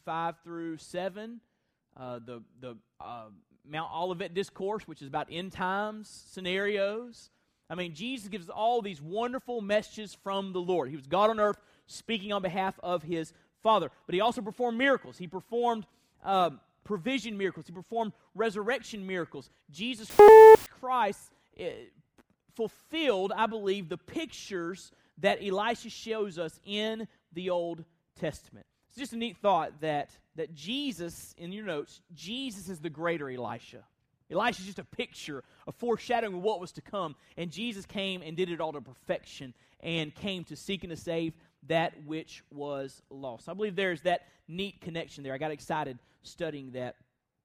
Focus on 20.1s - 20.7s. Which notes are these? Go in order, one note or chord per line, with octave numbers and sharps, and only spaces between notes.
G#4
A4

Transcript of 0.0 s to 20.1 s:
5 through 7. Uh, the the uh, Mount Olivet Discourse, which is about end times scenarios. I mean, Jesus gives all these wonderful messages from the Lord. He was God on earth speaking on behalf of his Father. But he also performed miracles. He performed um, provision miracles. He performed resurrection miracles. Jesus